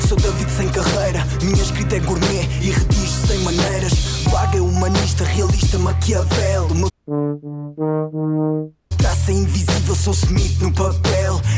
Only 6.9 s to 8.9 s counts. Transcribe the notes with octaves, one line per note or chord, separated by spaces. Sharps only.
D3
D3
D#3
D#3